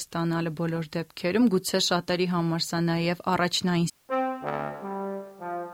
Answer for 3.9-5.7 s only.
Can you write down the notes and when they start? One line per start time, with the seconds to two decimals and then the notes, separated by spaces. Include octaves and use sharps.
4.09 C4
4.42 D2
4.81 G3
5.40 F3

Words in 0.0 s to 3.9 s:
ստանալը բոլոր դեպքերում, գուցե շատերի համար սա նաև առաջնային